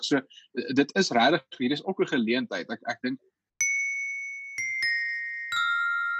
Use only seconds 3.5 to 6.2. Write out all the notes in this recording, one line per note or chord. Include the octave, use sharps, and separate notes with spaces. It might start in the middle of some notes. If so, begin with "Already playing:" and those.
C#7
C7
A#6
F6
E6